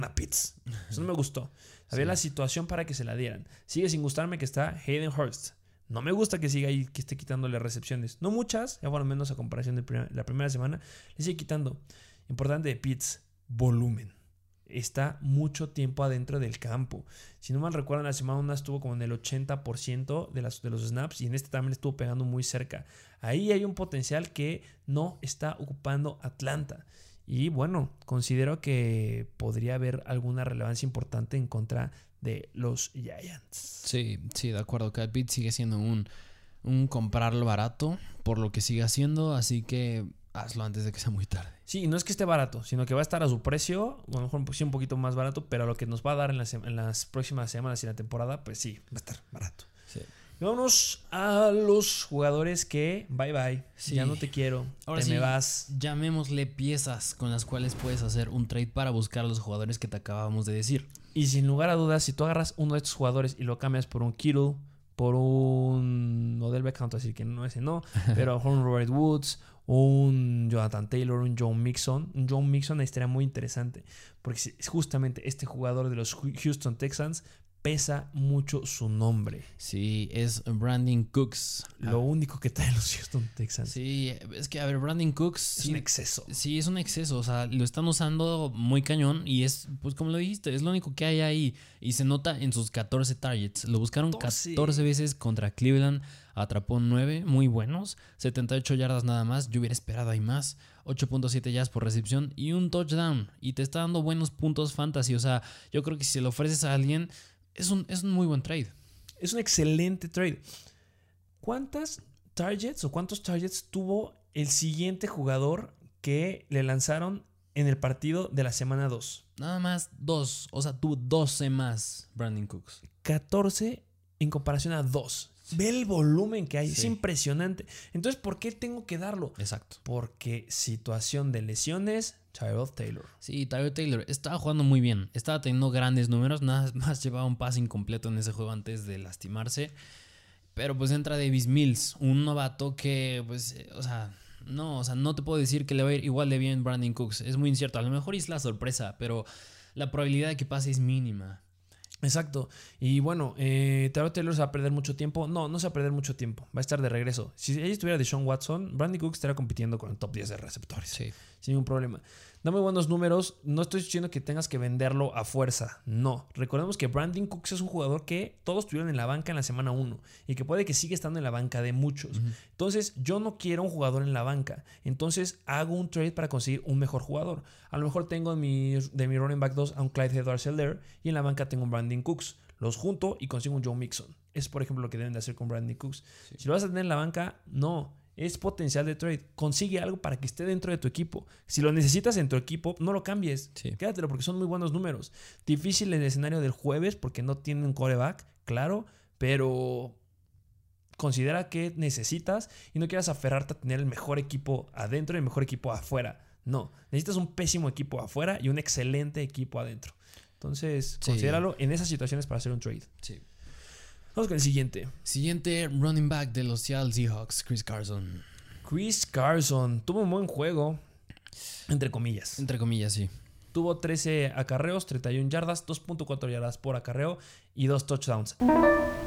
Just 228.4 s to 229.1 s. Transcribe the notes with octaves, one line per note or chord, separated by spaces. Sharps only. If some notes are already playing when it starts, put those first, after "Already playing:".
B3
D#4
E4
D5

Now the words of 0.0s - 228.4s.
a Pitts. Eso no me gustó. Había la situación para que se la dieran. Sigue sin gustarme que está Hayden Hurst. No me gusta que siga ahí, que esté quitándole recepciones. No muchas, ya bueno, menos a comparación de la primera semana. Le sigue quitando. Importante de Pitts, volumen. Está mucho tiempo adentro del campo. Si no mal recuerdo, en la semana una estuvo como en el 80% de, los snaps y en este también estuvo pegando muy cerca. Ahí hay un potencial que no está ocupando Atlanta. Y bueno, considero que podría haber alguna relevancia importante en contra de los Giants. Sí, sí, de acuerdo. Kyle Pitts sigue siendo un, un comprarlo barato por lo que sigue haciendo, así que hazlo antes de que sea muy tarde. Sí, y no es que esté barato, sino que va a estar a su precio, a lo mejor sí un poquito más barato, pero lo que nos va a dar en las, en las próximas semanas y en la temporada, pues sí, va a estar barato. Sí. Y vámonos a los jugadores que, bye bye, Sí. ya no te quiero, Ahora te sí, me vas. llamémosle piezas con las cuales puedes hacer un trade para buscar a los jugadores que te acabamos de decir. Y sin lugar a dudas, si tú agarras uno de estos jugadores y lo cambias por un Kittle, por un Odell Beckham, a decir que no, ese no, pero a lo un Robert Woods, un Jonathan Taylor, un John Mixon. Un John Mixon estaría muy interesante, porque justamente este jugador de los Houston Texans pesa mucho su nombre. Sí, es Brandon Cooks. Lo único que traen los Houston Texans Sí, es que, a ver, Brandon Cooks. es sí- un exceso. Sí, es un exceso, o sea, lo están usando muy cañón y es, pues como lo dijiste, es lo único que hay ahí y se nota en sus 14 targets. Lo buscaron 14. 14 veces contra Cleveland, atrapó 9, muy buenos, 78 yardas nada más, yo hubiera esperado ahí más, 8.7 yardas por recepción y un touchdown y te está dando buenos puntos fantasy, o sea, yo creo que si se lo ofreces a alguien, es un, es un muy buen trade. Es un excelente trade. ¿Cuántas targets o cuántos targets tuvo el siguiente jugador que le lanzaron en el partido de la semana 2? Nada más dos, o sea, tuvo 12 más Brandon Cooks. 14 en comparación a dos. Ve el volumen que hay, es impresionante. Entonces, ¿por qué tengo que darlo? Exacto. Porque situación de lesiones, Tyrod Taylor. Sí, Tyrod Taylor estaba jugando muy bien, estaba teniendo grandes números, nada más llevaba un pase incompleto en ese juego antes de lastimarse. Pero pues entra Davis Mills, un novato que, pues, eh, o sea, no, o sea, no te puedo decir que le va a ir igual de bien Brandon Cooks. Es muy incierto. A lo mejor es la sorpresa, pero la probabilidad de que pase es mínima. Exacto. Y bueno, eh, Taylor se va a perder mucho tiempo. No, no se va a perder mucho tiempo. Va a estar de regreso. Si ella estuviera de Sean Watson, Brandon Cooks estaría compitiendo con el top 10 de receptores. Sí. Sin ningún problema. Da muy buenos números. No estoy diciendo que tengas que venderlo a fuerza. No. Recordemos que Brandon Cooks es un jugador que todos tuvieron en la banca en la semana 1 y que puede que siga estando en la banca de muchos. Entonces, yo no quiero un jugador en la banca. Entonces, hago un trade para conseguir un mejor jugador. A lo mejor tengo mi, de mi running back 2 a un Clyde Edwards y en la banca tengo un Brandon Cooks. Los junto y consigo un Joe Mixon. Es, por ejemplo, lo que deben de hacer con Brandon Cooks. Si lo vas a tener en la banca, no es potencial de trade. Consigue algo para que esté dentro de tu equipo. Si lo necesitas en tu equipo, no lo cambies. Quédatelo porque son muy buenos números. Difícil el escenario del jueves porque no tienen coreback, claro, pero considera que necesitas y no quieras aferrarte a tener el mejor equipo adentro y el mejor equipo afuera. No, necesitas un pésimo equipo afuera y un excelente equipo adentro. Entonces, considéralo en esas situaciones para hacer un trade. Sí. Vamos con el siguiente. Siguiente running back de los Seattle Seahawks, Chris Carson. Chris Carson tuvo un buen juego, entre comillas. Entre comillas, sí. Tuvo 13 acarreos, 31 yardas, 2.4 yardas por acarreo y dos touchdowns.